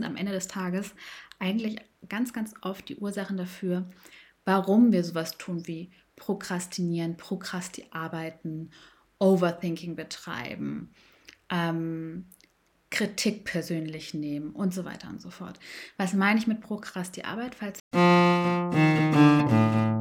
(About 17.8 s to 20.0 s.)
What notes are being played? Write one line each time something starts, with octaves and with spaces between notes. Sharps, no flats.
F3
D#3
D3
A2